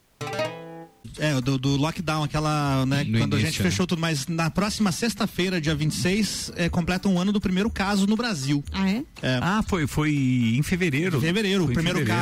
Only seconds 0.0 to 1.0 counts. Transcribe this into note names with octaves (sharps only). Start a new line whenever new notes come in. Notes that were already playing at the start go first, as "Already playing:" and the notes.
D3
G4
G3
D#4
E3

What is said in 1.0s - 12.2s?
É, do, do lockdown, aquela, né, No quando a início, gente é. fechou tudo, mas na próxima sexta-feira, dia 26, é, completa um ano do primeiro caso no Brasil. Ah, é? É, Ah, foi, foi em fevereiro. em fevereiro, o Foi em primeiro fevereiro.